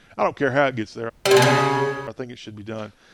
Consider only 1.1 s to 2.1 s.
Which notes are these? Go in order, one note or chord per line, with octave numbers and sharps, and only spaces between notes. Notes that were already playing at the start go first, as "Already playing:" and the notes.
G3
A#2
B2
C#3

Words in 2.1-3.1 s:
I think it should be done.